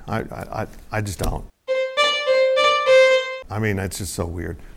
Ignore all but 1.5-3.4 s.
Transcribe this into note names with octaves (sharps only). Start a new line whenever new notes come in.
C5
D5
C5
D5
C5